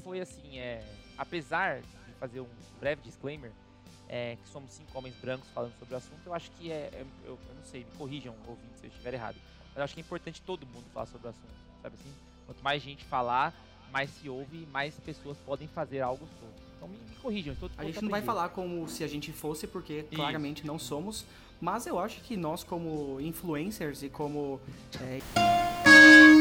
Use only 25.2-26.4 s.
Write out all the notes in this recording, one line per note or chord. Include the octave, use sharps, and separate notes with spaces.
F4
D#4 C#5